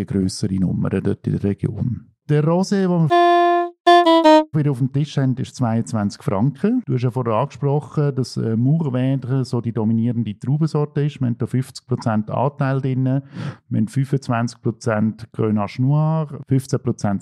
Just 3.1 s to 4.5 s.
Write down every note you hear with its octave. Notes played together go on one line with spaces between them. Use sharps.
F4
F4
E4
D#4